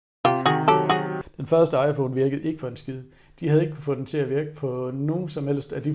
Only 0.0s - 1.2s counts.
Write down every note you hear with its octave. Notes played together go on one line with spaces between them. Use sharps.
C3 F4 G4
D#3 F#4 G#4
F#3 G4 A4
F#3 F#4 G#4